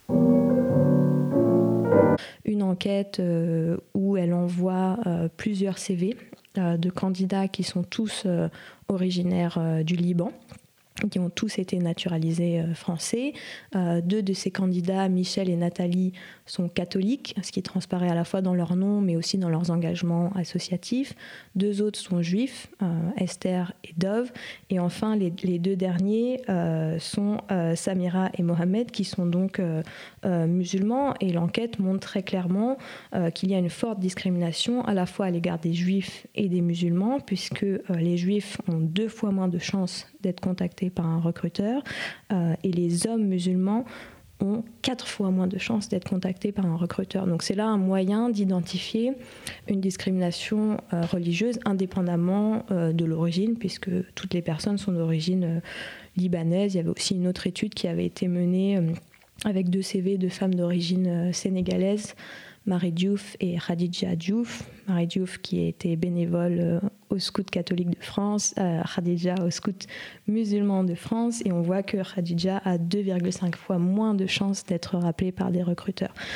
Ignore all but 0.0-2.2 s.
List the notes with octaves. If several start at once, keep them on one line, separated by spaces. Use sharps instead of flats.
E2 B2 G3 A#3 C#5
C#5
C5
D3 F#3 B3
A#2 F3 A3 C#4
A#4
G2 D#3 G3 A#3 D4 B4